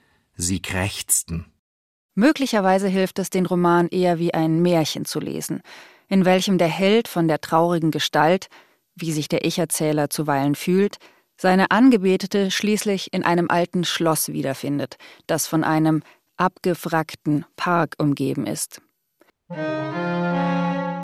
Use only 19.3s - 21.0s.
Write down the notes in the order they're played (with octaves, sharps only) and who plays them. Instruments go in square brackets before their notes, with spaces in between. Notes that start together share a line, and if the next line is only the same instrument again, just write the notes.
[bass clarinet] F3
[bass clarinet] D#3 [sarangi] D#4
[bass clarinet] C3
C#3
[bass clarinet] F3 [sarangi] F4
[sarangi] C#4
[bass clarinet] F3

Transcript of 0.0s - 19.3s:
Sie krächzten. Möglicherweise hilft es, den Roman eher wie ein Märchen zu lesen, in welchem der Held von der traurigen Gestalt, wie sich der Ich-Erzähler zuweilen fühlt, seine Angebetete schließlich in einem alten Schloss wiederfindet, das von einem abgewrackten Park umgeben ist.